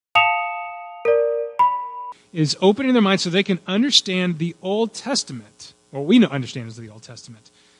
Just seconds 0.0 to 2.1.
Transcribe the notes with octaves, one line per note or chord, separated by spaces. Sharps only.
F5 A5 D#6 C#7 E7 F7
A#4 D5
B5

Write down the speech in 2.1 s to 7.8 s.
is opening their minds so they can understand the Old Testament. What we know, understand is the Old Testament.